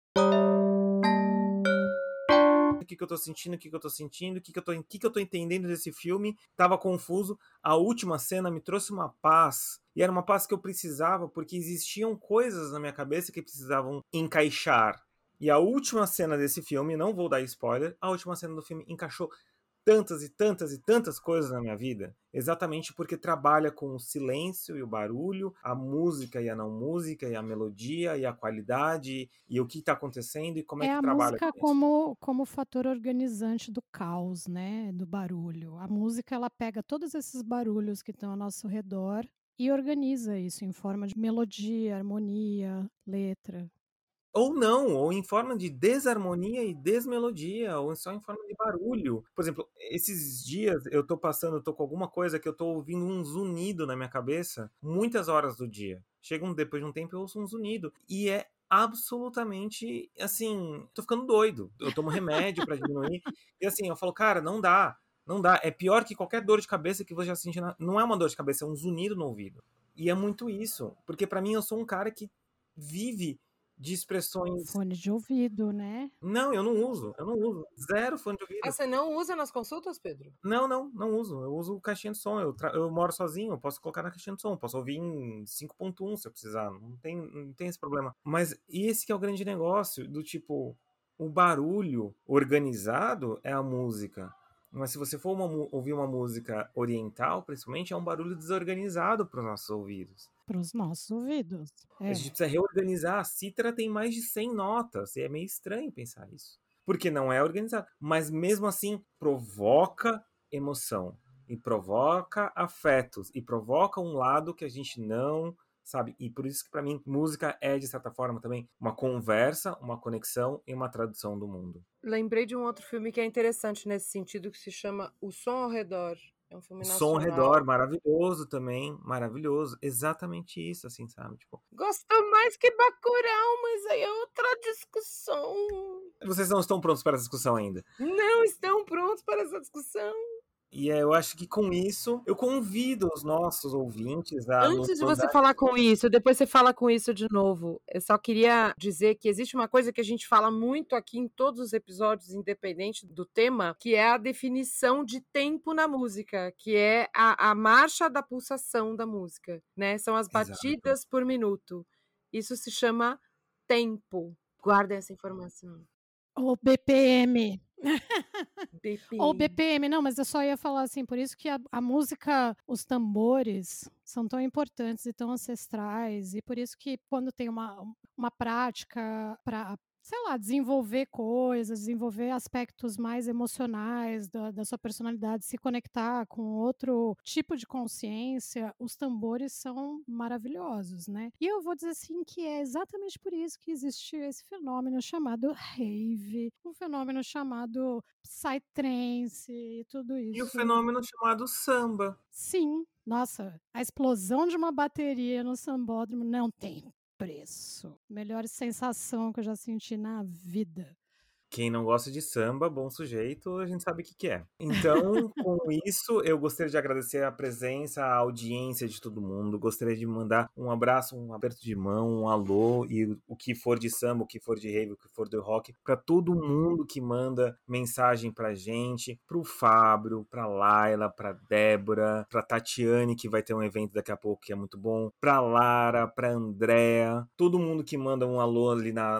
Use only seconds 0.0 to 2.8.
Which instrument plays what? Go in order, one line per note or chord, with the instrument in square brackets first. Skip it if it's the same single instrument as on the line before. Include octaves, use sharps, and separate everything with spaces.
[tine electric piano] G3 [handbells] C#5 A#5 D#6
[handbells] E5
A#3 A5 A#6
C#5 F6 F#6
[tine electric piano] D4 C6 C#6 [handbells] F4 D5 G5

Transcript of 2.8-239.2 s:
o que que eu tô sentindo, o que que eu tô sentindo, o que que eu tô, que que eu tô entendendo desse filme, tava confuso. A última cena me trouxe uma paz, e era uma paz que eu precisava, porque existiam coisas na minha cabeça que precisavam encaixar. E a última cena desse filme, não vou dar spoiler, a última cena do filme encaixou tantas e tantas e tantas coisas na minha vida, exatamente porque trabalha com o silêncio e o barulho, a música e a não música, e a melodia e a qualidade, e o que está acontecendo e como é, é que trabalha. É a música como, como fator organizante do caos, né, do barulho. A música ela pega todos esses barulhos que estão ao nosso redor e organiza isso em forma de melodia, harmonia, letra. Ou não, ou em forma de desarmonia e desmelodia, ou só em forma de barulho. Por exemplo, esses dias eu tô passando, eu tô com alguma coisa que eu tô ouvindo um zunido na minha cabeça muitas horas do dia. Chega um, depois de um tempo eu ouço um zunido. E é absolutamente assim, tô ficando doido. Eu tomo remédio para diminuir. E assim, eu falo, cara, não dá. Não dá. É pior que qualquer dor de cabeça que você já sente. Na... Não é uma dor de cabeça, é um zunido no ouvido. E é muito isso. Porque para mim eu sou um cara que vive de expressões. Fone de ouvido, né? Não, eu não uso. Eu não uso. Zero fone de ouvido. Ah, você não usa nas consultas, Pedro? Não, não, não uso. Eu uso caixinha de som. Eu, tra... eu moro sozinho, eu posso colocar na caixinha de som. Posso ouvir em 5.1 se eu precisar. Não tem, não tem esse problema. Mas esse que é o grande negócio, do tipo, o barulho organizado é a música. Mas se você for uma, ouvir uma música oriental, principalmente, é um barulho desorganizado para os nossos ouvidos. Para os nossos ouvidos. É. A gente precisa reorganizar. A cítara tem mais de 100 notas. E é meio estranho pensar isso. Porque não é organizado. Mas mesmo assim, provoca emoção. E provoca afetos. E provoca um lado que a gente não sabe? E por isso que para mim música é de certa forma também uma conversa, uma conexão e uma tradução do mundo. Lembrei de um outro filme que é interessante nesse sentido que se chama O Som ao Redor. É um filme nacional. Som ao redor, maravilhoso também, maravilhoso. Exatamente isso, assim, sabe? Tipo, Gosto mais que Bacurau, mas aí é outra discussão. Vocês não estão prontos para essa discussão ainda? Não estão prontos para essa discussão. E eu acho que com isso, eu convido os nossos ouvintes a. Antes de você falar com isso, depois você fala com isso de novo. Eu só queria dizer que existe uma coisa que a gente fala muito aqui em todos os episódios, independente do tema, que é a definição de tempo na música, que é a, a marcha da pulsação da música, né? São as batidas Exato. por minuto. Isso se chama tempo. Guarda essa informação. O BPM. BPM. Ou BPM, não, mas eu só ia falar assim, por isso que a, a, música, os tambores são tão importantes e tão ancestrais, e por isso que quando tem uma, uma prática para sei lá, desenvolver coisas, desenvolver aspectos mais emocionais da, da, sua personalidade, se conectar com outro tipo de consciência, os tambores são maravilhosos, né? E eu vou dizer assim que é exatamente por isso que existe esse fenômeno chamado rave, um fenômeno chamado psytrance e tudo isso. E o fenômeno chamado samba. Sim, nossa, a explosão de uma bateria no sambódromo não tem preço. Melhor sensação que eu já senti na vida. Quem não gosta de samba, bom sujeito, a gente sabe o que, que é. Então, com isso, eu gostaria de agradecer a presença, a audiência de todo mundo. Gostaria de mandar um abraço, um aperto de mão, um alô e o que for de samba, o que for de rave, o que for de rock, para todo mundo que manda mensagem pra gente, pro Fábio, pra Laila, pra Débora, pra Tatiane, que vai ter um evento daqui a pouco que é muito bom, pra Lara, pra Andréa, todo mundo que manda um alô ali na,